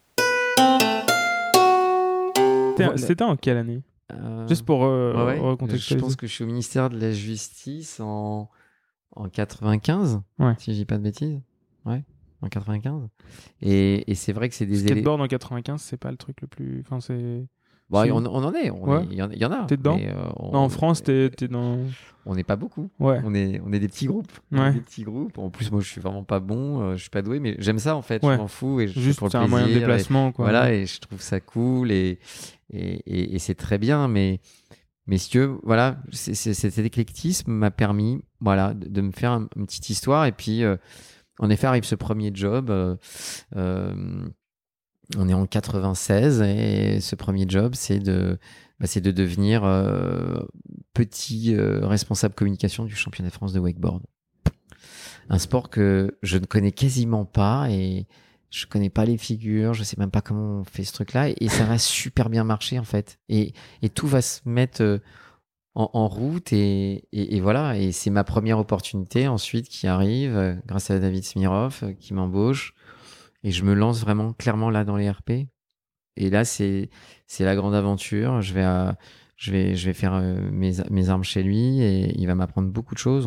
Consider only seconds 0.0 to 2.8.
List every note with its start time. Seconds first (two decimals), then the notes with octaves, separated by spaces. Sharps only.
0.18 B4
0.57 C4
0.80 A3
1.08 F5
1.54 F#4
2.35 C3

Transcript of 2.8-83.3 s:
C'était en quelle année? Euh, Juste pour euh, Ouais, ouais. Je recontextualiser. pense que je suis au ministère de la Justice en, en 95, Ouais. si je dis pas de bêtises. Ouais, en 95. Et, et c'est vrai que c'est des Skateboard en 95, c'est pas le truc le plus. Enfin, c'est. Si. on, on en est, Ouais. il y, en- il y en a. T'es dedans mais, euh, on- Non, en France, t'es t'es dans. On n'est pas beaucoup. Ouais. On est, on est des petits groupes. Ouais. Des petits groupes. En plus, moi, je suis vraiment pas bon. euh, je suis pas doué, mais j'aime ça en fait. Ouais. Je m'en fous et je Juste, pour le c'est un moyen de plaisir et- déplacement, quoi. Voilà, et je trouve ça cool et, et, et, et c'est très bien, mais messieurs, voilà, c'est- c'est- cet éclectisme m'a permis, voilà, de, de me faire un- une petite histoire et puis, euh, en effet, arrive ce premier job. euh, euh, on est en 96 et ce premier job, c'est de, bah, c'est de devenir euh, petit euh, responsable communication du championnat de France de wakeboard. Un sport que je ne connais quasiment pas et je connais pas les figures, je sais même pas comment on fait ce truc-là et ça va super bien marcher en fait. Et, et tout va se mettre euh, en, en route et, et, et voilà. Et c'est ma première opportunité ensuite qui arrive euh, grâce à David Smirov euh, qui m'embauche et je me lance vraiment clairement là dans les RP. Et là c'est c'est la grande aventure. Je vais à, je vais je vais faire euh, mes mes armes chez lui et il va m'apprendre beaucoup de choses.